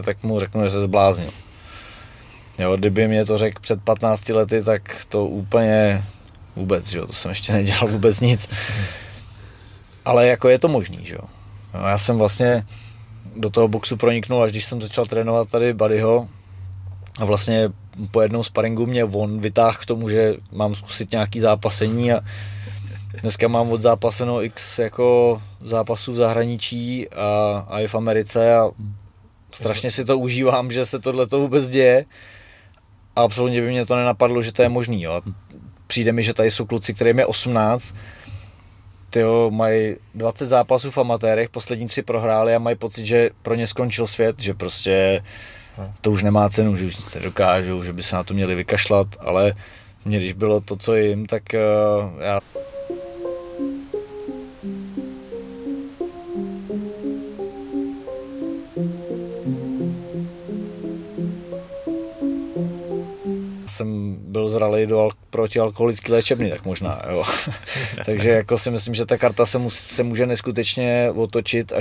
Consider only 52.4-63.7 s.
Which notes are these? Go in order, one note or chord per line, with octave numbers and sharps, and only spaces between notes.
C#5
F4
C5
C#4
G#4
C4
G3
C4
A#4
C#4
F4
G3
G#3
C#4
G4
C#4
C5
E4
F3
A#3
C3
F3
F3
G#3
E4
F3
C#5
E4
C#4
F3
G4
G3